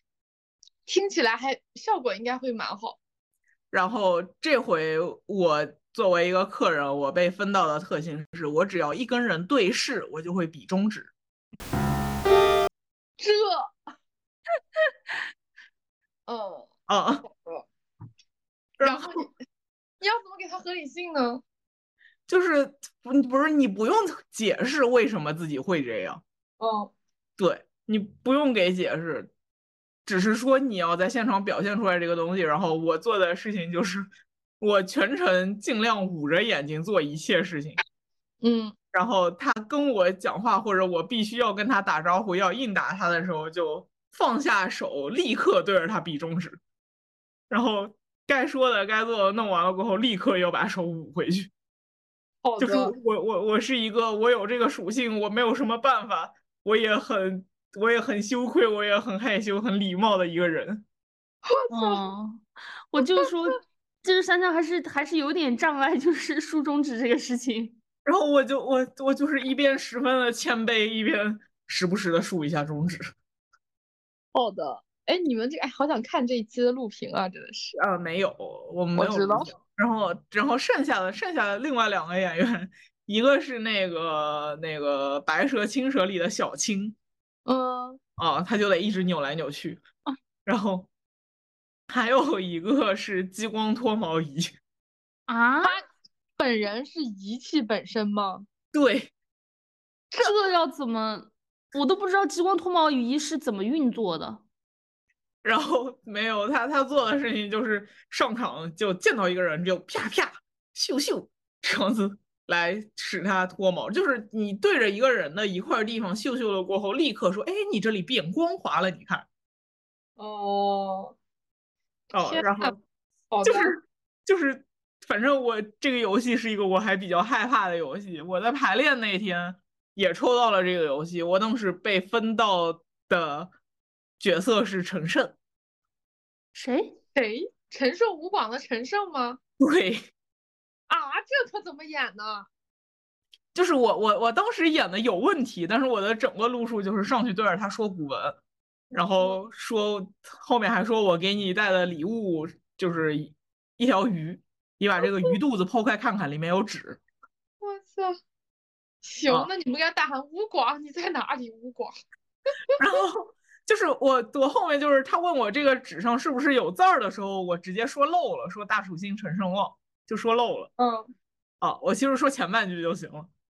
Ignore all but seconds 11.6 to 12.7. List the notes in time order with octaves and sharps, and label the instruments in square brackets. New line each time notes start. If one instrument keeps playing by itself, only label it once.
[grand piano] C#2
[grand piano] G4 A4 [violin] D#5 F5